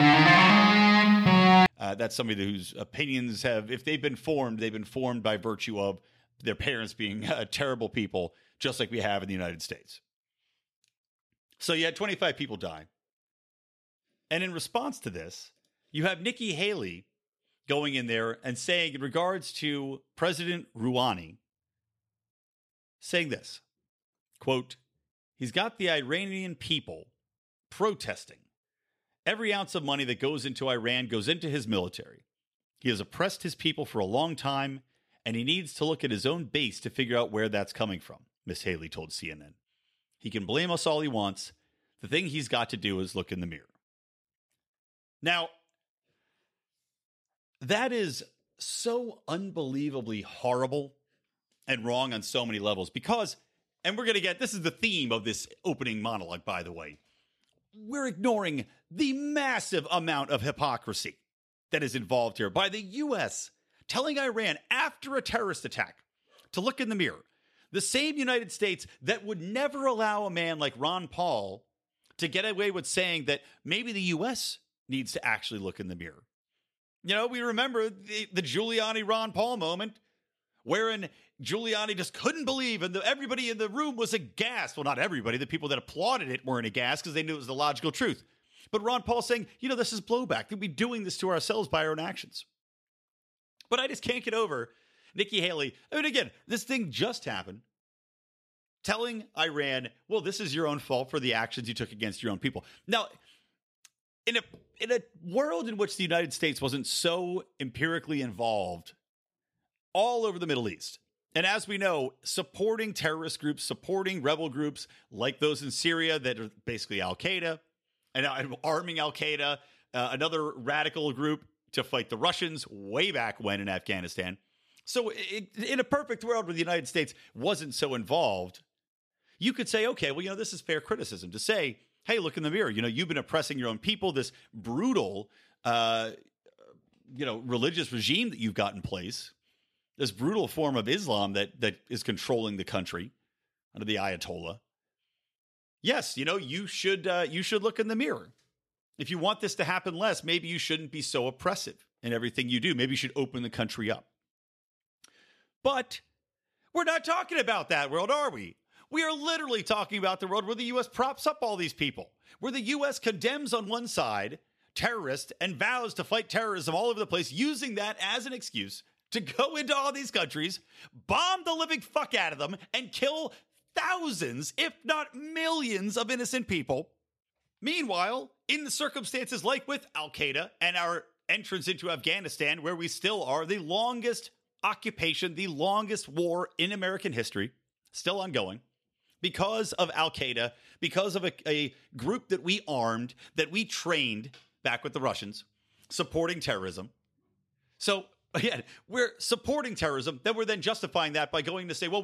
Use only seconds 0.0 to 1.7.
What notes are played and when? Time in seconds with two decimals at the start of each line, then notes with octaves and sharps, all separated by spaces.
0.00 D3
0.13 D#3
0.26 F3
0.37 F#3
0.49 G#3
1.26 F#3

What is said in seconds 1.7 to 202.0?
Uh, that's somebody whose opinions have, if they've been formed, they've been formed by virtue of their parents being uh, terrible people, just like we have in the United States. So you had 25 people die. And in response to this, you have Nikki Haley going in there and saying, in regards to President Rouhani, saying this quote, he's got the Iranian people protesting. Every ounce of money that goes into Iran goes into his military. He has oppressed his people for a long time, and he needs to look at his own base to figure out where that's coming from, Miss Haley told CNN. He can blame us all he wants. The thing he's got to do is look in the mirror. Now, that is so unbelievably horrible and wrong on so many levels because, and we're going to get this is the theme of this opening monologue, by the way. We're ignoring the massive amount of hypocrisy that is involved here by the U.S. telling Iran after a terrorist attack to look in the mirror. The same United States that would never allow a man like Ron Paul to get away with saying that maybe the U.S. needs to actually look in the mirror. You know, we remember the, the Giuliani Ron Paul moment wherein Giuliani just couldn't believe, and the, everybody in the room was aghast. Well, not everybody. The people that applauded it weren't aghast because they knew it was the logical truth. But Ron Paul saying, you know, this is blowback. We'd be doing this to ourselves by our own actions. But I just can't get over Nikki Haley. I mean, again, this thing just happened. Telling Iran, well, this is your own fault for the actions you took against your own people. Now, in a in a world in which the United States wasn't so empirically involved all over the Middle East, and as we know, supporting terrorist groups, supporting rebel groups like those in Syria that are basically Al Qaeda, and arming Al Qaeda, uh, another radical group to fight the Russians way back when in Afghanistan. So, it, in a perfect world where the United States wasn't so involved, you could say, okay, well, you know, this is fair criticism to say, hey, look in the mirror. You know, you've been oppressing your own people. This brutal, uh, you know, religious regime that you've got in place, this brutal form of Islam that that is controlling the country under the Ayatollah. Yes, you know, you should uh, you should look in the mirror. If you want this to happen less, maybe you shouldn't be so oppressive in everything you do. Maybe you should open the country up. But we're not talking about that world, are we? We are literally talking about the world where the U.S. props up all these people, where the U.S. condemns on one side terrorists and vows to fight terrorism all over the place, using that as an excuse to go into all these countries, bomb the living fuck out of them, and kill thousands, if not millions, of innocent people. Meanwhile, in the circumstances like with Al Qaeda and our entrance into Afghanistan, where we still are the longest occupation, the longest war in American history, still ongoing because of Al Qaeda, because of a, a, group that we armed, that we trained back with the Russians, supporting terrorism. So, again, we're supporting terrorism, then we're then justifying that by going to say, well,